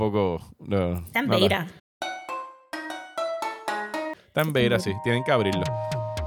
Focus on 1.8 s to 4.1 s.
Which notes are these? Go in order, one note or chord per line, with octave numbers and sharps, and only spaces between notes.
F#5
C5
D#4
F#5
E5
A4
G#3
D#4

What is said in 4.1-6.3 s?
Está en beta, sí. Tienen que abrirlo.